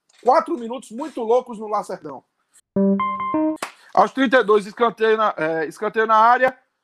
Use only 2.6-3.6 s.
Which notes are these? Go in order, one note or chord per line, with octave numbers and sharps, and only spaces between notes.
G3
C6
C6
D#4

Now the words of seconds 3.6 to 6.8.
Aos 32, escanteio na, é, escanteio na área.